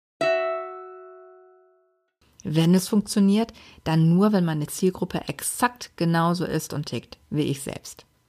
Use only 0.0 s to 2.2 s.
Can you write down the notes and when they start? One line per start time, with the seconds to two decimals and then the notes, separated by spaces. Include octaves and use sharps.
0.21 F#4 E5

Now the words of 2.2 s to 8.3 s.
Wenn es funktioniert, dann nur, wenn meine Zielgruppe exakt genauso ist und tickt wie ich selbst.